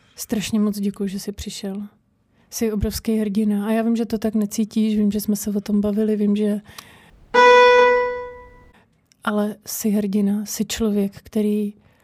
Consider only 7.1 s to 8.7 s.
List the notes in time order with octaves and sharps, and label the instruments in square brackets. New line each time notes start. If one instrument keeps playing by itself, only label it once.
[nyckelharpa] B4